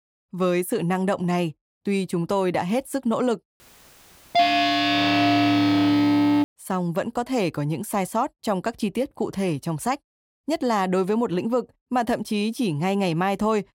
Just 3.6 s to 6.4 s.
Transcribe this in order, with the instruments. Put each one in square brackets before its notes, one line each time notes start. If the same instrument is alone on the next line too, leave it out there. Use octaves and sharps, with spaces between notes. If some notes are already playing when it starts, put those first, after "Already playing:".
[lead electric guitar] D4 F5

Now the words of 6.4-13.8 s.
song vẫn có thể có những sai sót trong các chi tiết cụ thể trong sách, nhất là đối với một lĩnh vực mà thậm chí chỉ ngay ngày mai thôi,